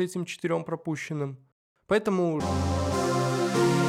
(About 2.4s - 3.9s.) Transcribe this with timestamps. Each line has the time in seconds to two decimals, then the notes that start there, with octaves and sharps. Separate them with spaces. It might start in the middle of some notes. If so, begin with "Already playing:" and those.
Already playing: F2 C#3 G3 C4
2.90 C3 G3 C4 F4
3.54 C#3 F3 A#3 F4 A#4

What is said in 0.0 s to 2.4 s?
этим четырем пропущенным. Поэтому